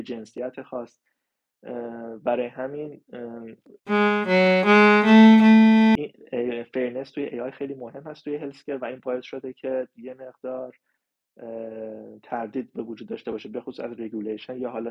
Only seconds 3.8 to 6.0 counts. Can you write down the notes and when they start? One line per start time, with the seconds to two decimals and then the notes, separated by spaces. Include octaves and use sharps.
3.89 G#3
4.27 F#3
4.66 G#3
5.05 A3
5.42 A3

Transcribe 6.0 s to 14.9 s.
fairness توی AI خیلی مهم هست توی healthcare و این باعث شده که یه مقدار تردید به وجود داشته باشه به خصوص از regulation یا حالا